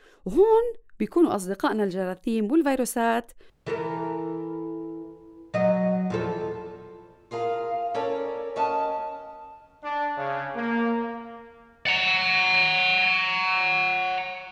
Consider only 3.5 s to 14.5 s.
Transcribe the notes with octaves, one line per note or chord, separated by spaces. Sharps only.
E3 A4 A#4
F#3 D#5
E2 F3 A4
F4 G#4 A#4 F5
C#4 A4 A#4 C#5 D5
C#4 F#4 A#4 D#5 F#5 A5
D4
C#3
A#3
F#5 A#5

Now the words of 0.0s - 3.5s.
وهون بيكونوا أصدقائنا الجراثيم والفيروسات